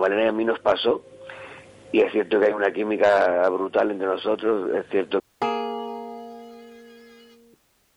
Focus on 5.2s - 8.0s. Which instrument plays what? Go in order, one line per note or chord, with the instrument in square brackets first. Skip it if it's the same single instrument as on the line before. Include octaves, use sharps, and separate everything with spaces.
[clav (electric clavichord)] A#3 [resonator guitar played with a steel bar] G#4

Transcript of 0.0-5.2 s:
Malena y a mí nos pasó. Y es cierto que hay una química brutal entre nosotros, es cierto